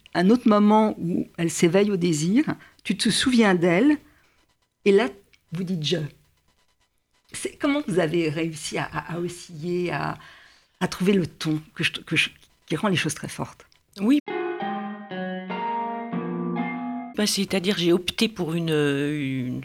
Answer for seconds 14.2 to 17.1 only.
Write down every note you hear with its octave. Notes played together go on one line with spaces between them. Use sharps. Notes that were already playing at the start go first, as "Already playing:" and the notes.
F4 F#4 G#4
G#3 D#5 G5
F#3
G#3 A#3 F5 A#5
F3 A#3 B3
B3 F5 G#5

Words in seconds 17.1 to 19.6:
bah c'est-à-dire j'ai opté pour une, une